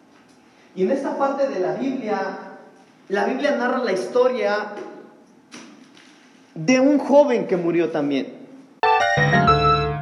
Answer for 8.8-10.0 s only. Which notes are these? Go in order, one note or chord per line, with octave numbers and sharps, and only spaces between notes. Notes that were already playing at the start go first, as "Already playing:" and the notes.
A4 B4 F#5 G5 A5 D6
D5 F5 G5 F#6 A#6
G#1 C#2 D3 B4
F#2 F#3 G#3 A3 F5 G#6
C#2 G#2 A4 E6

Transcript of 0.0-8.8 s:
Y en esta parte de la Biblia, la Biblia narra la historia de un joven que murió también.